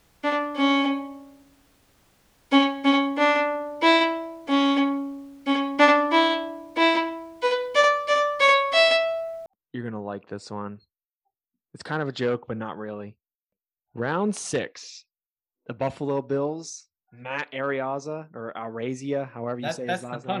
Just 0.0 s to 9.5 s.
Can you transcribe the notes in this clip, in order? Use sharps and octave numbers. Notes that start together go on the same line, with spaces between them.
D4
C#4
C#4
C#4
D4
E4
C#4
C#4
D4
E4
E4
B4
D5
D5
C#5
E5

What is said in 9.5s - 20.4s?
you're gonna like this one. It's kind of a joke, but not really. Round six, the Buffalo Bills, Matt Ariaza or Arazia, however you That's, say that's his the last name.